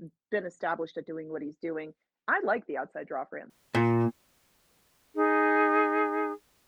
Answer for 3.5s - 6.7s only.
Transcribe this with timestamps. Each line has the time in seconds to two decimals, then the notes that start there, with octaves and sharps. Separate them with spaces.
3.75 A#2
5.16 D#4 G#4